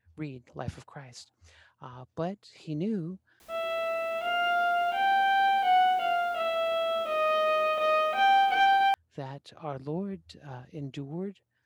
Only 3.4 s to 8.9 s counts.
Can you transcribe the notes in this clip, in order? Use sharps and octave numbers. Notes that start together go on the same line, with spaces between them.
E5
F5
G5
F#5
F5
E5
D#5
D#5
G5
G5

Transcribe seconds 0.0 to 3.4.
read Life of Christ. Uh, but he knew